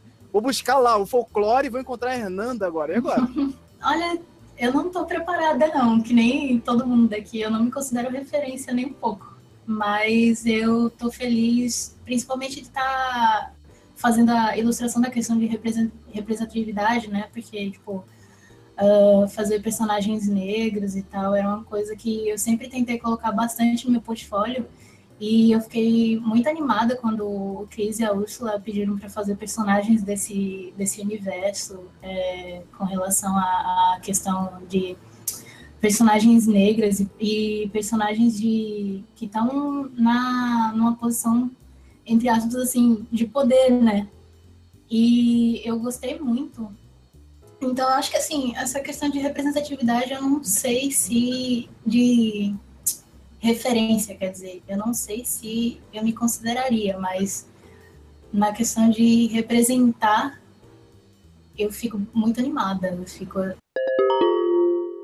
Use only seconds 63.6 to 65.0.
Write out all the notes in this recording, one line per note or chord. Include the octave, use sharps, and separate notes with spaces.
C5
C5
G4
A#5
F4